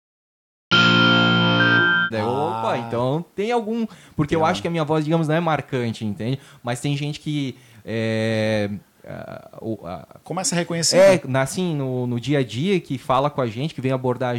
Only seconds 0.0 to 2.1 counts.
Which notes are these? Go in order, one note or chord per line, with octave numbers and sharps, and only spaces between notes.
A#2 F3 F6 G7
G6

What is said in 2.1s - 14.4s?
Daí, Ah. opa, então tem algum... Porque eu Tem acho que a minha voz, digamos, não é marcante, entende? Mas tem gente que... É, o- a- Começa a reconhecer. é, né? assim, no, no dia a dia, que fala com a gente, que vem abordar a